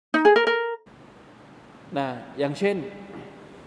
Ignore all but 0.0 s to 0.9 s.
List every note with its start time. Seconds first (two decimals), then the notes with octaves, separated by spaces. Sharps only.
0.14 D#4
0.25 G#4
0.36 A#4
0.47 A#4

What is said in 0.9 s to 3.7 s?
นะอย่างเช่น